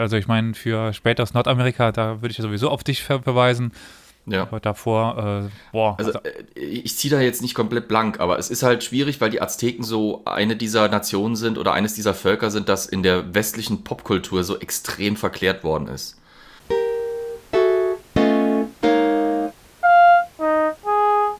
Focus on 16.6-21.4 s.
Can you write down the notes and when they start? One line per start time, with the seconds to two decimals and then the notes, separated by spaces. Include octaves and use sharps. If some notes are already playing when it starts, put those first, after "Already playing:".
16.70 G4 A#4
17.53 F#4 G#4 A4 E5
18.16 A3 B3 C#4 F4 A4 D#5
18.83 G#3 A#3 D#4 A#4 C#5 F5
19.84 F5
20.40 D#4
20.86 G#4